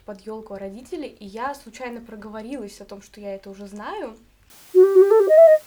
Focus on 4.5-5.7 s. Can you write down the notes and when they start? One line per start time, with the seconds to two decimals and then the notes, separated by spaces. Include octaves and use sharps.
4.74 F#4
4.83 G4
4.95 F#4
5.01 G4
5.10 A4
5.19 G4
5.28 D#5
5.37 E5
5.47 D#5